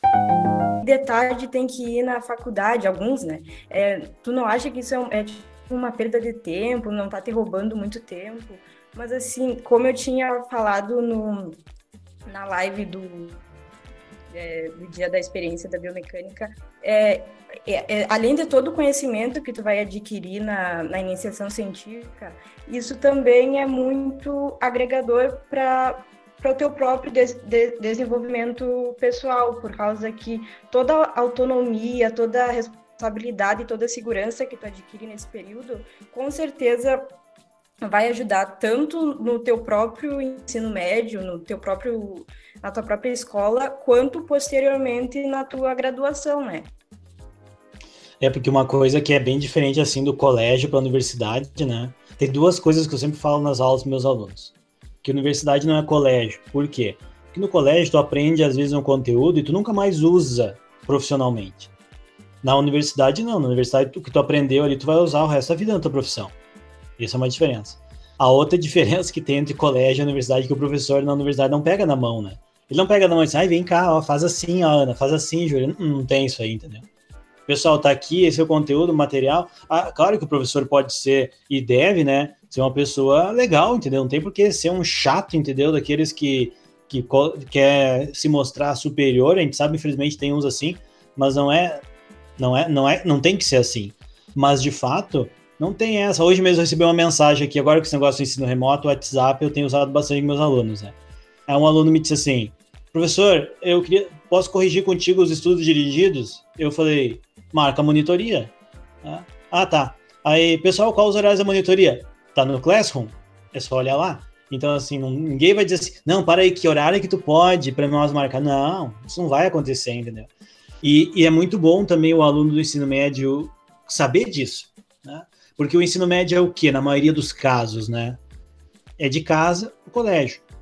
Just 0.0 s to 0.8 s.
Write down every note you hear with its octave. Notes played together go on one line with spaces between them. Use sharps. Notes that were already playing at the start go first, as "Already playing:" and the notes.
G5
G#2 F#5
F3 G5
G#2 G5
F5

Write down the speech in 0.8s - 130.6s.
de tarde tem que ir na faculdade, alguns, né? É, tu não acha que isso é, é tipo uma perda de tempo, não tá te roubando muito tempo? Mas assim, como eu tinha falado no, na live do, é, do dia da experiência da biomecânica, é, é, é, além de todo o conhecimento que tu vai adquirir na, na iniciação científica, isso também é muito agregador para para o teu próprio de, de, desenvolvimento pessoal, por causa que toda a autonomia, toda a responsabilidade, toda a segurança que tu adquire nesse período, com certeza vai ajudar tanto no teu próprio ensino médio, no teu próprio na tua própria escola, quanto posteriormente na tua graduação, né? É porque uma coisa que é bem diferente assim do colégio para a universidade, né? Tem duas coisas que eu sempre falo nas aulas dos meus alunos. Que universidade não é colégio. Por quê? Porque no colégio tu aprende às vezes um conteúdo e tu nunca mais usa profissionalmente. Na universidade não, na universidade o que tu aprendeu ali tu vai usar o resto da vida na tua profissão. Isso é uma diferença. A outra diferença que tem entre colégio e universidade é que o professor na universidade não pega na mão, né? Ele não pega na mão e diz, ai, vem cá, ó, faz assim, ó, Ana, faz assim, Júlia. Não, não tem isso aí, entendeu? Pessoal, tá aqui, esse é o conteúdo, o material. Ah, claro que o professor pode ser e deve, né, ser uma pessoa legal, entendeu? Não tem por que ser um chato, entendeu? Daqueles que, que quer se mostrar superior. A gente sabe, infelizmente, tem uns assim, mas não é, não é, não é, não tem que ser assim. Mas de fato, não tem essa. Hoje mesmo eu recebi uma mensagem aqui, agora que esse negócio de ensino remoto, WhatsApp, eu tenho usado bastante com meus alunos, né? É um aluno me disse assim, professor, eu queria, posso corrigir contigo os estudos dirigidos? Eu falei, marca a monitoria. Ah, tá. Aí, pessoal, qual os horários da monitoria? Tá no Classroom? É só olhar lá. Então, assim, ninguém vai dizer assim, não, para aí, que horário que tu pode para nós marcar? Não, isso não vai acontecer, entendeu? E, e, é muito bom também o aluno do ensino médio saber disso? Porque o ensino médio é o que, na maioria dos casos, né? É de casa para o colégio,